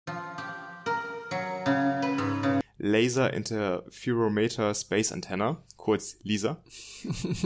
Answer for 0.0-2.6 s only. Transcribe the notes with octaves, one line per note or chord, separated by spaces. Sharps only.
F3
G4
A#4
F#3
C#3
B4
G#2
C#3